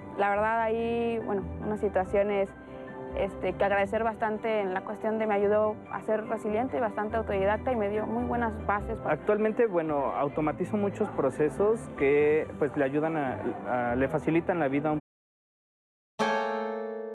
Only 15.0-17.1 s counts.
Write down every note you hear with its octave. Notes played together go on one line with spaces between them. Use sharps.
A3 A#3 A4 C#5 G5 G#5